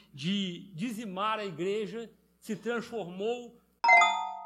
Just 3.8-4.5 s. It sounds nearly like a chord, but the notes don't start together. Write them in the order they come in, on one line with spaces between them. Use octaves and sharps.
A#5 F#5 F5 A5 D#6